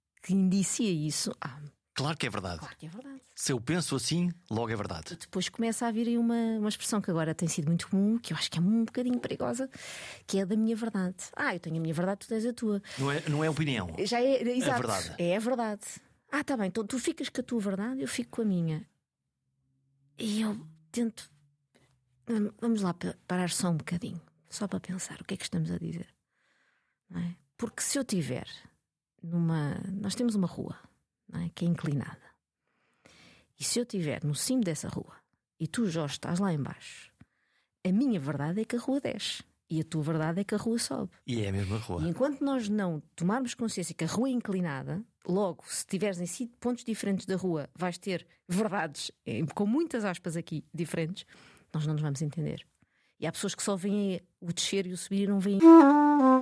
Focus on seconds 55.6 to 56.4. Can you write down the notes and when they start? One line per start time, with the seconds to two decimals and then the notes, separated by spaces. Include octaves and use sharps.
55.61 E4
55.81 C#4
55.90 D4
56.20 C4